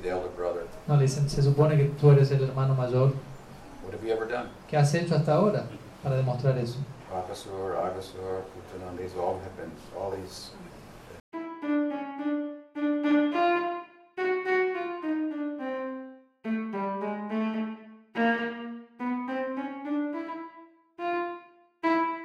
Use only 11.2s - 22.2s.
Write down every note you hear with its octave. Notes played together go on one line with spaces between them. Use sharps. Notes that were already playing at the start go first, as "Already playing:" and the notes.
E4
D4
C#4
D4
D4
D4
F4
F#4
F#4
F4
D#4
D4
C4
A3
G3
G#3
A3
A#3
B3
C4
C#4
D4
E4
F4
E4